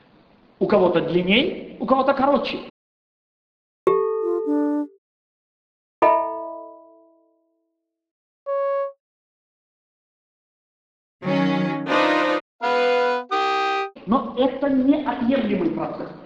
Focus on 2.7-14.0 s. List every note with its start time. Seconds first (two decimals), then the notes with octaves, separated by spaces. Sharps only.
3.87 G4 A4
4.23 F4
4.46 D4
6.02 E4 A4 D#5 E5 G5 B5
8.48 C#5
11.23 D#3 F#3 C#4
11.87 D4 D#4 F4 B4 C5
12.63 B3 B4 F5
13.32 G4 G5 D#6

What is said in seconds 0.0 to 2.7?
У кого-то длиннее, у кого-то короче.